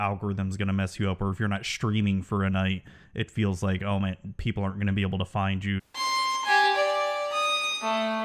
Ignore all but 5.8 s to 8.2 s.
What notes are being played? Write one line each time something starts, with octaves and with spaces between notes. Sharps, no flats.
C6
G4 G#5
D5
D#6
A3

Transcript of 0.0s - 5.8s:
algorithm's going to mess you up or if you're not streaming for a night it feels like oh man people aren't going to be able to find you.